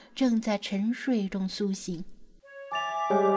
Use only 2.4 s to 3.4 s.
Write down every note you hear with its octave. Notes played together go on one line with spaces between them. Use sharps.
C#5
E5 G#5 D6 A6 F7
G3 G#3 G4 C#5 D5 G#5